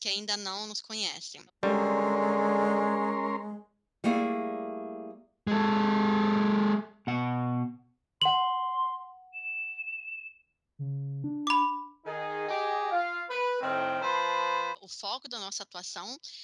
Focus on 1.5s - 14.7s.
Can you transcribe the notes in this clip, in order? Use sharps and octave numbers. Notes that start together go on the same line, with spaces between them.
D3 G3 G#3 C#4 A#4 C6
G3 A3 A#3 E4 G#4 D5
G#3 A4
B2 F#5
F#5 C6 F#7
E7
C#3
D4
B5 D6
D#3 D#4 G#4
G4 G#4 D#5
F4 F5
B4
A2 D#3 C4
F3 B4 C5 A5 B5 C6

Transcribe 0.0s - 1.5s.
que ainda não nos conhecem.